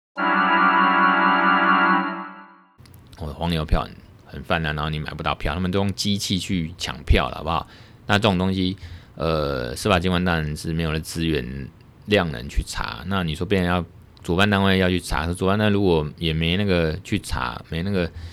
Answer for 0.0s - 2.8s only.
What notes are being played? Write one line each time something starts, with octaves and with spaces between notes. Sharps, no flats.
F#3 G3 C#4 D4 E4 F6